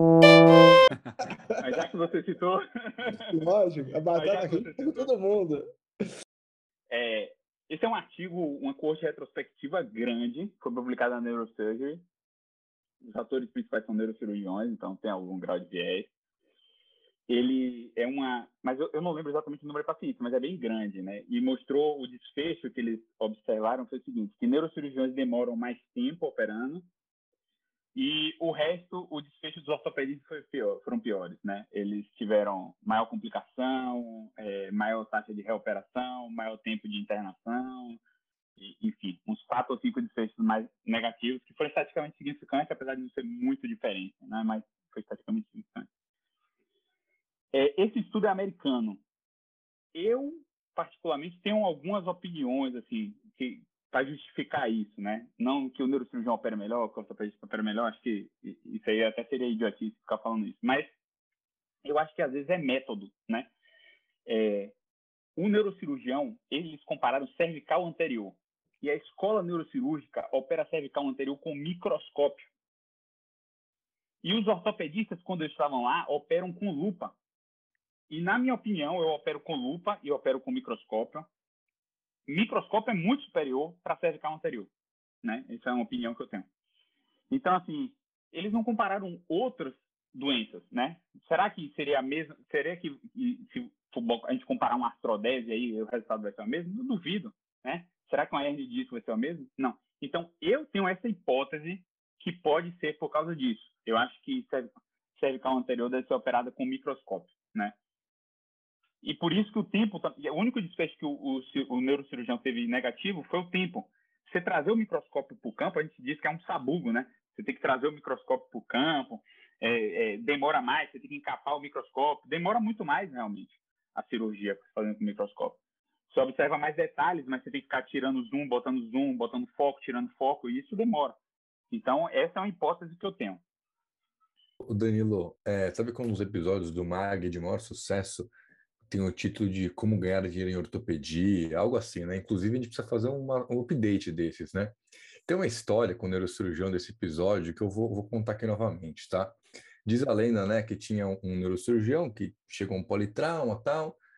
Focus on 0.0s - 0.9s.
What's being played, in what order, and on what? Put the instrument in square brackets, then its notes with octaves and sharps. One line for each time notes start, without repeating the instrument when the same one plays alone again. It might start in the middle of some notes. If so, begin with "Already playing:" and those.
Already playing: [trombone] E3
[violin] D5
C5